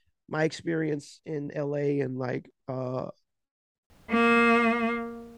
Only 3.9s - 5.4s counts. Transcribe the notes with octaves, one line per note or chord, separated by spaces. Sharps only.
A#3